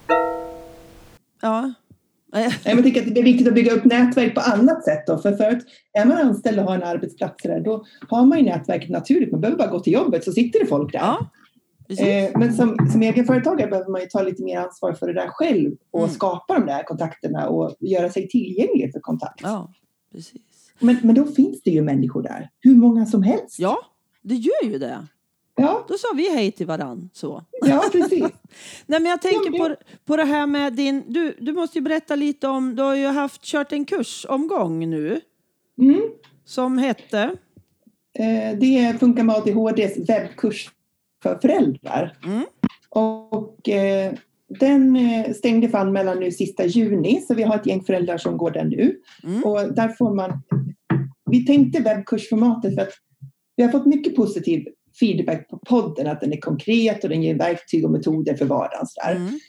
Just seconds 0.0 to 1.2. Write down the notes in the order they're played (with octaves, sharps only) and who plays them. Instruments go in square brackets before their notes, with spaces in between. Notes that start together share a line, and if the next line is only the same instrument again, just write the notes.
[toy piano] E4 A#4 B4 E5 F5